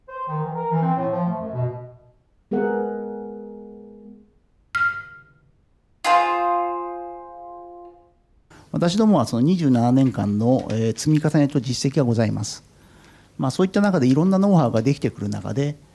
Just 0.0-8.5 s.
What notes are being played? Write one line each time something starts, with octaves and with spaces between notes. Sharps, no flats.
C5
D#3
E3
A#4
E3
C4
A2
F3
A3
F#2
B2
G#3 B3 G#4 A#4 F#5
F6
F4 G#4 C5